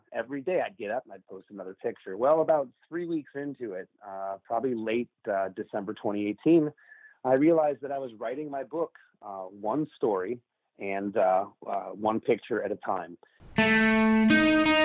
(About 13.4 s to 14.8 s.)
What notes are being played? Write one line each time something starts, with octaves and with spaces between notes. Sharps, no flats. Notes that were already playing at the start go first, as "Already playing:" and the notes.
A3
D#4
D#4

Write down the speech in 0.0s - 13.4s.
every day I'd get up and I'd post another picture. Well, about three weeks into it, uh, probably late uh, December 2018, I realized that I was writing my book, uh, one story and uh, uh, one picture at a time.